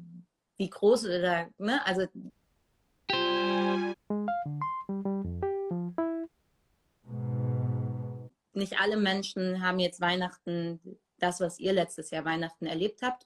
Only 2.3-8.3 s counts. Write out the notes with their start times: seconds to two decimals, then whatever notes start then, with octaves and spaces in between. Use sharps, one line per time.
3.10 G3 F4 G4 C5 G#5
4.10 G#3
4.28 F5
4.46 D3
4.62 C6
4.89 G3
5.06 G3
5.25 F2
5.43 G4
5.71 F3
5.98 E4
7.07 G#2 B2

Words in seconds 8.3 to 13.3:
nicht alle Menschen haben jetzt Weihnachten das, was ihr letztes Jahr Weihnachten erlebt habt.